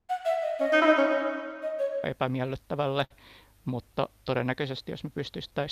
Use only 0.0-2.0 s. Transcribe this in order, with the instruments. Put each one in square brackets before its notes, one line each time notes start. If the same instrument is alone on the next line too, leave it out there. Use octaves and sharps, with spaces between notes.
[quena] F#5
E5
D#5
[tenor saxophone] C#4 [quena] D#5
[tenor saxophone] D#4
E4
D#4
C#4
[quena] D#5
C#5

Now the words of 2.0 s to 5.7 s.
epämiellyttävälle. Mutta todennäköisesti, jos me pystyisimme